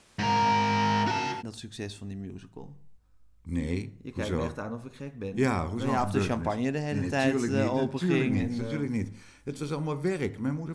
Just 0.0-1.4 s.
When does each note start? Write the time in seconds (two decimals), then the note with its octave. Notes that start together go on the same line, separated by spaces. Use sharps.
0.19 G#2 A#4
1.07 F#4 A5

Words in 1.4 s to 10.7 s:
dat succes van die musical? Nee, Je kijkt me echt aan of ik gek ben. Ja, hoezo? Nou ja, of de champagne de hele Nee, tijd natuurlijk eh, niet, open natuurlijk ging. Niet, en, eh, natuurlijk niet. Het was allemaal werk. Mijn moeder